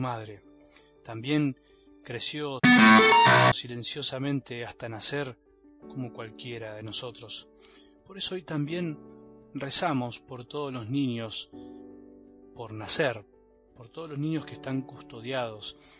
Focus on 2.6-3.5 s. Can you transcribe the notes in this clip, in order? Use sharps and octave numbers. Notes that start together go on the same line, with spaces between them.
B3
A2
A4
A#5
B1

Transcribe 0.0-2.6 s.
madre, también creció